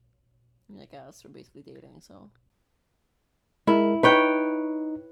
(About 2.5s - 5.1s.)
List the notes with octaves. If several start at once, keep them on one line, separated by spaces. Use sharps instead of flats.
G#3 E4 A#4
D#4 B4 C#5 G5